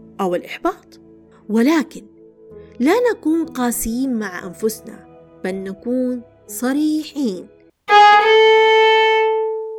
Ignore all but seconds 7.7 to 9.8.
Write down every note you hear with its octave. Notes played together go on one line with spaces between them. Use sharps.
G#4
A4